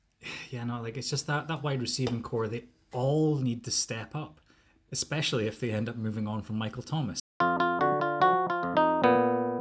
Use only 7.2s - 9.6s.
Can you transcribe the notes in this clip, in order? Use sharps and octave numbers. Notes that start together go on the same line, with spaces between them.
F2 F4
F4
D3 F#4
F4
F3 F#4
F4
F2
D#4
A#2 B3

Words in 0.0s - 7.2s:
yeah, no, like it's just that that wide receiving core, they all need to step up, especially if they end up moving on from Michael Thomas.